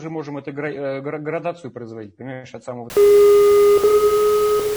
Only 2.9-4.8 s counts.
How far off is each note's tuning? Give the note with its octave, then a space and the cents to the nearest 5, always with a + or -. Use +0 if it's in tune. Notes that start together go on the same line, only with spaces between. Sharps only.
G#4 -25
G#4 +20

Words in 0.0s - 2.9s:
же можем эту градацию производить, понимаешь, от самого